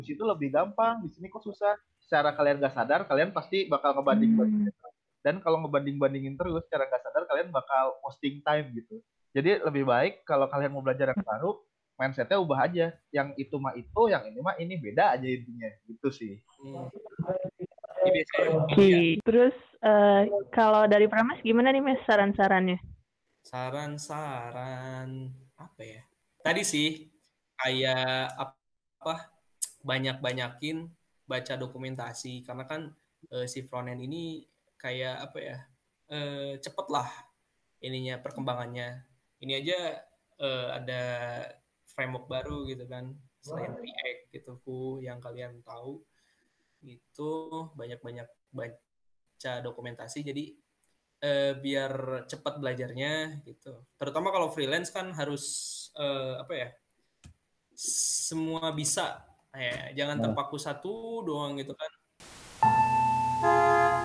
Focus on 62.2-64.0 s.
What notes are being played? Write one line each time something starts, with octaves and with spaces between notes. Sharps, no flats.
F1 B2 A3 A5
F4 G#4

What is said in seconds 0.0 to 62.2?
situ lebih gampang, di sini kok susah. Secara kalian gak sadar, kalian pasti bakal ngebanding bandingin. Hmm. Dan kalau ngebanding bandingin terus, secara gak sadar kalian bakal wasting time gitu. Jadi lebih baik kalau kalian mau belajar yang baru, mindsetnya ubah aja. Yang itu mah itu, yang ini mah ini beda aja intinya. Gitu sih. Hmm. Oke. Okay. Terus uh, kalau dari Pramas gimana nih Mas saran-sarannya? Saran-saran apa ya? Tadi sih kayak apa banyak-banyakin baca dokumentasi. Karena kan uh, si frontend ini kayak apa ya? Uh, cepet lah ininya perkembangannya. Ini aja uh, ada framework baru gitu kan selain React gitu ku yang kalian tahu. Itu banyak-banyak baca dokumentasi. Jadi uh, biar cepat belajarnya gitu. Terutama kalau freelance kan harus uh, apa ya semua bisa. Ya jangan nah. terpaku satu doang gitu kan.